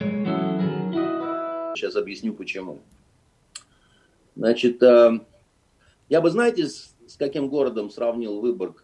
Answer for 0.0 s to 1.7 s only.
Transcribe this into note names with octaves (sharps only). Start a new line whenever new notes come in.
G#3 C#5
E3 F#3 B3 C#4 E4 A4
D#3 F#3 G#4 A#4
E4 F#4 D#5
E4 B4